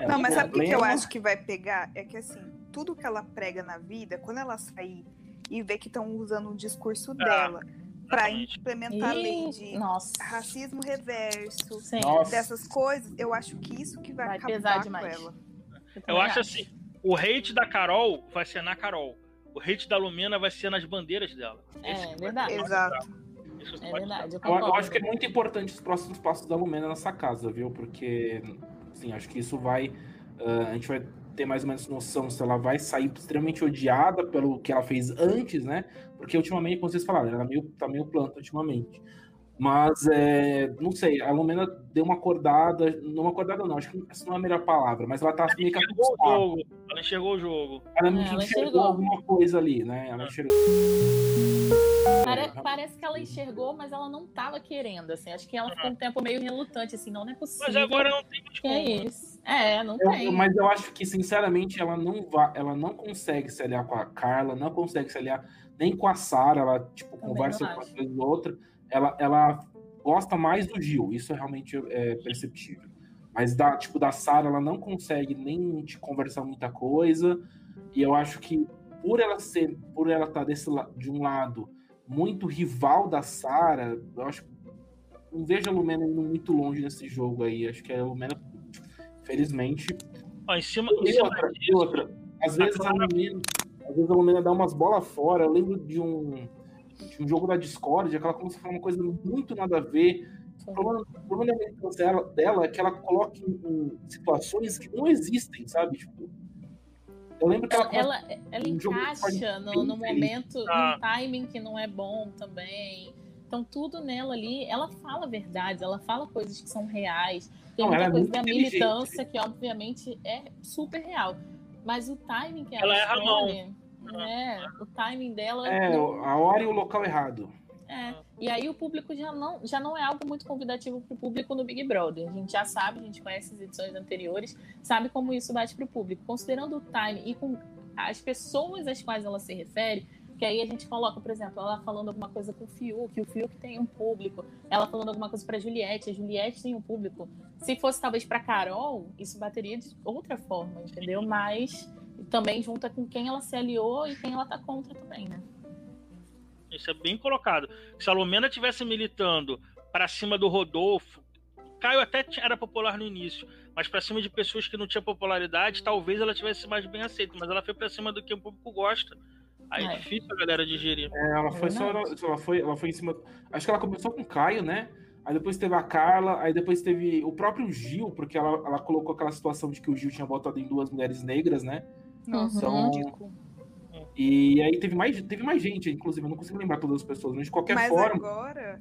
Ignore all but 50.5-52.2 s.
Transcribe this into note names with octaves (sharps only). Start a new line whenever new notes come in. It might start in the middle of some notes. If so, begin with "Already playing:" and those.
Already playing: D#2 G#4
F#3
B2
A#3
C#2 A#4
G#3 F#5